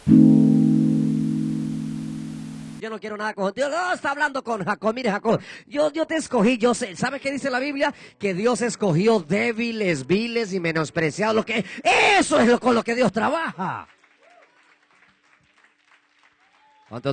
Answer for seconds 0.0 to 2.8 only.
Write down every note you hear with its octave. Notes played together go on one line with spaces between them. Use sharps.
D#3 A3 C4 D#4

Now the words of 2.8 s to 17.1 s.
yo no quiero nada con Dios. No, está hablando con Jacob. Mire, Jacob, yo, yo te escogí, yo sé. ¿Sabe qué dice la Biblia? Que Dios escogió débiles, viles y menospreciados. Lo que, eso es con lo que Dios trabaja. ¿Cuánto